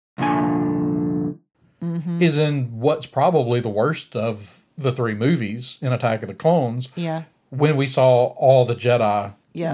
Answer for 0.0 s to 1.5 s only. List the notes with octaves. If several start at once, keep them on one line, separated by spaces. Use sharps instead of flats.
C2 F2 A#2 D3 G#5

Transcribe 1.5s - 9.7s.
mm-hmm. is in what's probably the worst of the three movies in Attack of the Clones Yeah. When we saw all the Jedi Yeah.